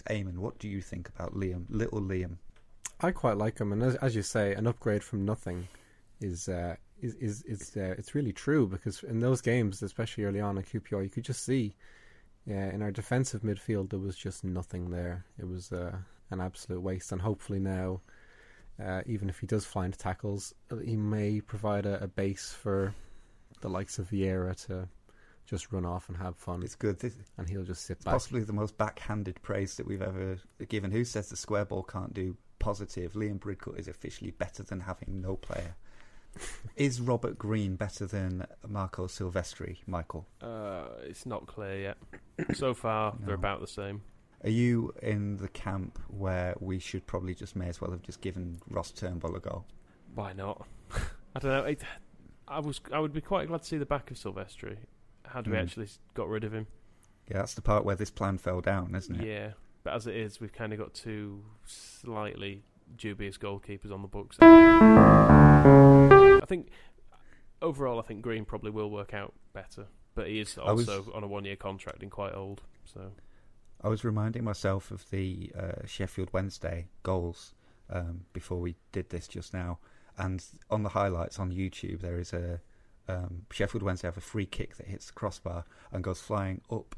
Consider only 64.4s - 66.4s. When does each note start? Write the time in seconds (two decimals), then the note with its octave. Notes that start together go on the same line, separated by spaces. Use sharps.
64.42 E4
64.81 A3
64.96 G#1
65.29 D2
65.65 C#3
66.11 G4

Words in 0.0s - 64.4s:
Eamon, what do you think about Liam, little Liam? I quite like him, and as, as you say, an upgrade from nothing is uh, is is, is uh, it's really true because in those games, especially early on at QPR, you could just see, yeah, in our defensive midfield there was just nothing there. It was uh, an absolute waste, and hopefully now, uh, even if he does find tackles, he may provide a, a base for the likes of Vieira to just run off and have fun, It's good. This, and he'll just sit it's back. possibly the most backhanded praise that we've ever given. Who says the square ball can't do positive? Liam Bridcut is officially better than having no player. Is Robert Green better than Marco Silvestri, Michael? Uh, it's not clear yet. so far, they're about the same. Are you in the camp where we should probably just may as well have just given Ross Turnbull a go? Why not? I don't know. It, I was. I would be quite glad to see the back of Silvestri. Had we Mm. actually got rid of him? Yeah, that's the part where this plan fell down, isn't it? Yeah, but as it is, we've kind of got two slightly dubious goalkeepers on the books.